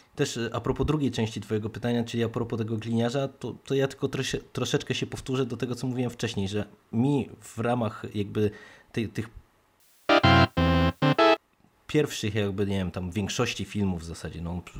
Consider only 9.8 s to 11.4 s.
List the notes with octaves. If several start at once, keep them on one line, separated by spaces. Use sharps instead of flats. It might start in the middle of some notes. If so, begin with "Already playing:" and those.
D4 E4 G4 D5 D#5 F5
F#2 C3 E4 F5 G5 C6
E2 C4
D3 C4
E4 G#4 A4 E5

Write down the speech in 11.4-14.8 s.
pierwszych jakby, nie wiem, tam większości filmów w zasadzie, no,